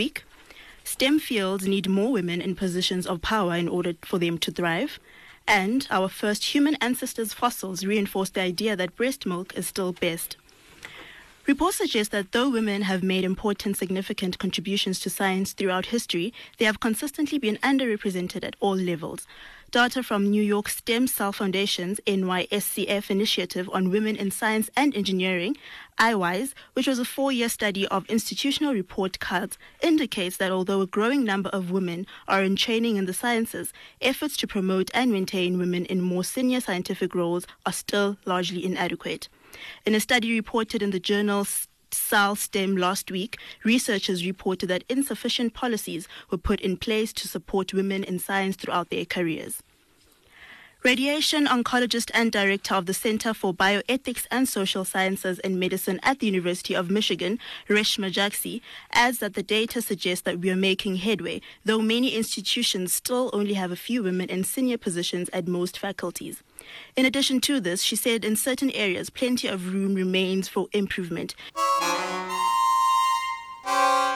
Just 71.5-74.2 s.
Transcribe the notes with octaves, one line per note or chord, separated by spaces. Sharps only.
E4 C#5
F3 D4 G#5
F#3
A#5 C6
C#4 G4 C5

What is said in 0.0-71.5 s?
week, STEM fields need more women in positions of power in order for them to thrive. And our first human ancestors' fossils reinforce the idea that breast milk is still best. Reports suggest that though women have made important, significant contributions to science throughout history, they have consistently been underrepresented at all levels. Data from New York Stem Cell Foundation's NYSCF initiative on women in science and engineering, IWISE, which was a four year study of institutional report cards, indicates that although a growing number of women are in training in the sciences, efforts to promote and maintain women in more senior scientific roles are still largely inadequate. In a study reported in the journal Cell STEM last week, researchers reported that insufficient policies were put in place to support women in science throughout their careers. Radiation oncologist and director of the Center for Bioethics and Social Sciences and Medicine at the University of Michigan, Reshma Jagsi, adds that the data suggests that we are making headway, though many institutions still only have a few women in senior positions at most faculties. In addition to this, she said in certain areas, plenty of room remains for improvement,